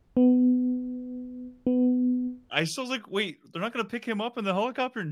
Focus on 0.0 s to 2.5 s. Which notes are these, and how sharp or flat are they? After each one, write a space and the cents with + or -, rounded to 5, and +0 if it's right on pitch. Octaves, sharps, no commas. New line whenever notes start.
B3 +20
B3 +20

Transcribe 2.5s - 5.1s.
I still was like, wait, they're not gonna pick him up in the helicopter and